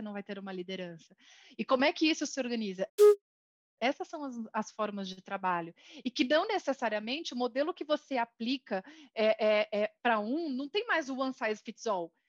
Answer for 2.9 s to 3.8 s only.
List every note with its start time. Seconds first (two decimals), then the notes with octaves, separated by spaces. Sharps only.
2.99 G#4